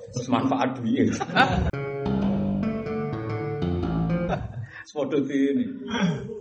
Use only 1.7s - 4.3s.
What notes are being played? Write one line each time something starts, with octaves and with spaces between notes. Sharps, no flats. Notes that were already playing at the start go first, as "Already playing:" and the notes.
C#3
C2
G1
A3
D3
A2
D3
F2
A1
F3